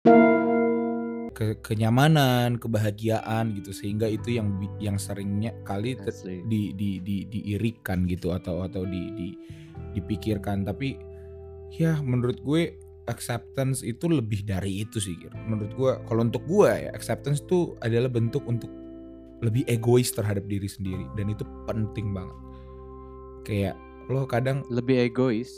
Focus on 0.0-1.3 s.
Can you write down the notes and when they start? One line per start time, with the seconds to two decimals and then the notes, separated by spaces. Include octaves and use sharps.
0.05 A#3 E4 A#4 F5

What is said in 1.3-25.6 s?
ke kenyamanan, kebahagiaan gitu. Sehingga itu yang yang seringnya kali ter- di, di, di, diirikan gitu atau atau di, di dipikirkan. Tapi ya menurut gue acceptance itu lebih dari itu sih. Menurut gue kalau untuk gue ya acceptance tuh adalah bentuk untuk lebih egois terhadap diri sendiri dan itu penting banget. Kayak lo kadang lebih egois.